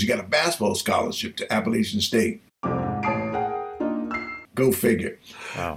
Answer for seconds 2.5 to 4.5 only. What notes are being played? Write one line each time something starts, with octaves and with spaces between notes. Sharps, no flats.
F1 C2 F2 C4 D6
G#2
A1 C#5 A5 D#6 C7 D7
G#4 A#4 F#5 G5
A#3 D4 D#4 F4
E6 C7